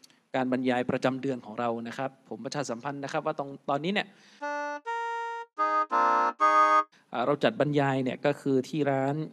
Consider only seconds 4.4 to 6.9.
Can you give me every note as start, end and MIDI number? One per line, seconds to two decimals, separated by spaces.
4.41 4.76 62
4.86 5.42 70
5.58 5.82 63
5.58 5.82 68
5.91 6.29 58
5.91 6.29 60
5.91 6.29 62
5.91 6.29 65
6.40 6.79 63
6.40 6.79 68
6.40 6.79 85